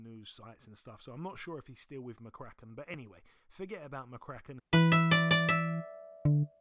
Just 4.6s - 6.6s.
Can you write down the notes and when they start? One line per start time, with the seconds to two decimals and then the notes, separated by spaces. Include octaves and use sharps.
4.73 E3 B4
4.92 E5
5.11 D5
5.31 D5
5.49 E5
6.25 D3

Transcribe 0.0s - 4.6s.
news sites and stuff. So I'm not sure if he's still with McCracken. But anyway, forget about McCracken.